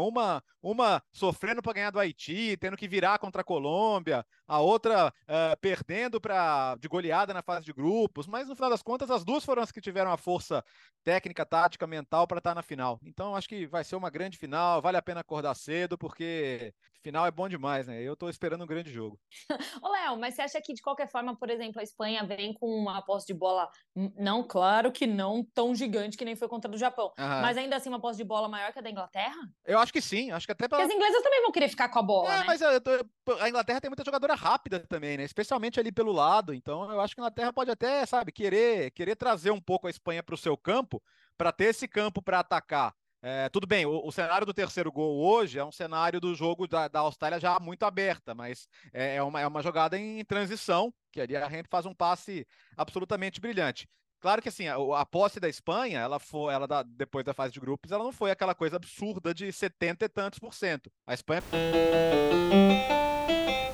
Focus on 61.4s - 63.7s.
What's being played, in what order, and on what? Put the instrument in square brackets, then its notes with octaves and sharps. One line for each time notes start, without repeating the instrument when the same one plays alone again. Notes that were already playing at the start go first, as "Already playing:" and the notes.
[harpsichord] E3
E3
E3
D3
F3
G3
C4
D4
E4
C4